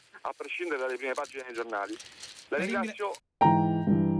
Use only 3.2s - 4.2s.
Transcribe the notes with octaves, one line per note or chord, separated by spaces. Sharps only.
G#2 E3 G5 A#5
G2 E3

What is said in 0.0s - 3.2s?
a prescindere dalle prime pagine dei giornali. La ringrazio.